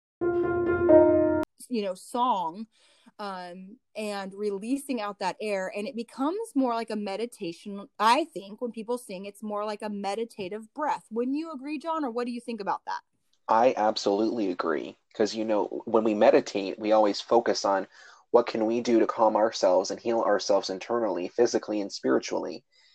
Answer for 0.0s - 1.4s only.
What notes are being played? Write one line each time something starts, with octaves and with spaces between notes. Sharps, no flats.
F4
F4
F4
D#4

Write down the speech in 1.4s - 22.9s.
you know, song um, and releasing out that air. And it becomes more like a meditation. I think when people sing, it's more like a meditative breath. Wouldn't you agree, John? Or what do you think about that? I absolutely agree. Because, you know, when we meditate, we always focus on what can we do to calm ourselves and heal ourselves internally, physically, and spiritually.